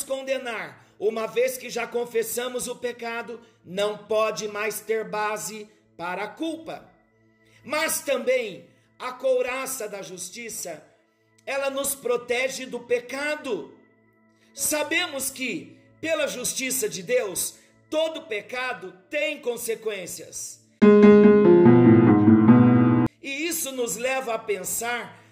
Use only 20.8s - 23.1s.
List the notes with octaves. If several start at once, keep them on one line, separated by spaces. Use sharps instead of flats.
G#3
G#3
G#3
F3
B2
A2
G#2
A2
B2